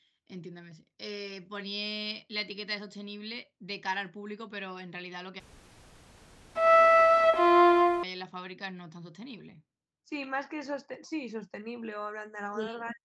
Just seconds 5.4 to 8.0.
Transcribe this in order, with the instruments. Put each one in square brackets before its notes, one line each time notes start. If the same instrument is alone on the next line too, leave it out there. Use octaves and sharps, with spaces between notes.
[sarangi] E5
F4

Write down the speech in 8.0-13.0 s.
hay en la fábrica no es tan sostenible. Sí, más que sí, sostenible o hablan de algo